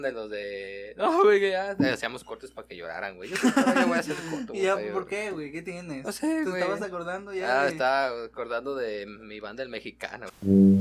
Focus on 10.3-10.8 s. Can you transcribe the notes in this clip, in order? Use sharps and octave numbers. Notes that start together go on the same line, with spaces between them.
G2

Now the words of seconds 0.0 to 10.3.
de los de. No, güey, que ya hacíamos cortes para que lloraran, güey. Yo, yo voy a hacer el corto. ¿Y ya güey, por qué, güey? ¿Qué tienes? No sé, ¿Te güey. estabas acordando ya? Ah, de- estaba acordando de mi banda el mexicano.